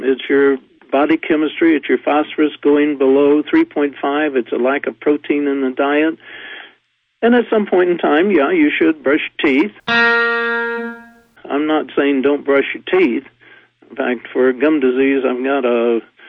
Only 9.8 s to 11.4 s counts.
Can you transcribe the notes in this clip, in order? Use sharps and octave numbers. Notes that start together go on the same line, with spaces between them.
A#3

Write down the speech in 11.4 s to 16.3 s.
I'm not saying don't brush your teeth. In fact, for gum disease, I've got a,